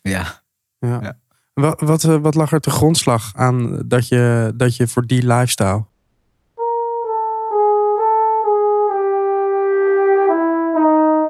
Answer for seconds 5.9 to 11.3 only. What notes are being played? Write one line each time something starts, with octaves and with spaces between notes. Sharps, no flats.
A#4
A4
G#4
A4
G#4
G4
E4
D#4